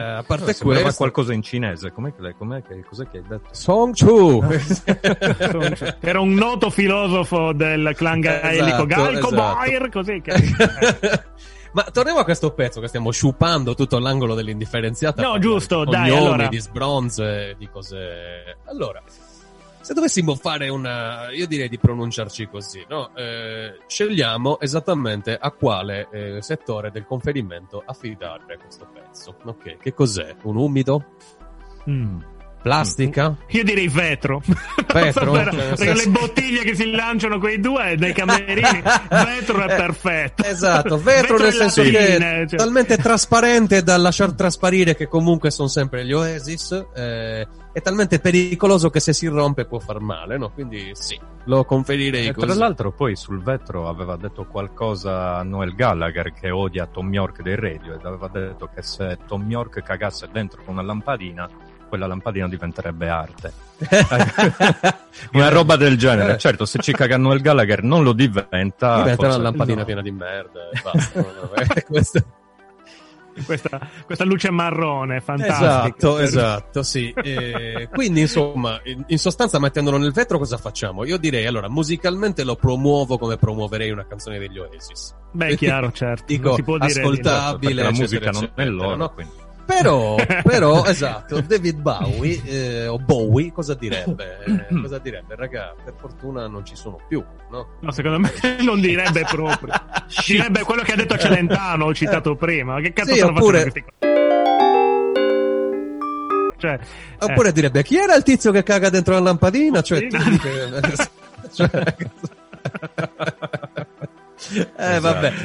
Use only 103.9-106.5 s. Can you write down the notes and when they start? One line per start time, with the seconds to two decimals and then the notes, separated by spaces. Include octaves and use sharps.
104.02 D4 F4 G#4 D5
104.16 C5
104.31 F5
104.46 G5
104.59 C4 G4 G#5
104.74 A#4
105.16 A#3 D4 G4 C5
105.30 C5
105.73 D4 G#4
106.01 D6
106.30 D4 G4 D#6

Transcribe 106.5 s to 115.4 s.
Cioè, eh, Oppure direbbe, chi era il tizio che caga dentro la lampadina? Cioè, tu che- cioè, Eh, vabbè.